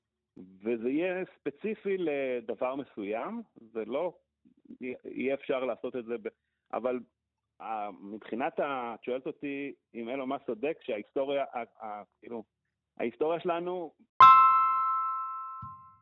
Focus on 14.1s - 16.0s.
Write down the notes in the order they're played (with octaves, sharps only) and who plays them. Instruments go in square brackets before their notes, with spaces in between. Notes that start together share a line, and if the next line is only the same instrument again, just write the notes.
[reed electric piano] C6 E6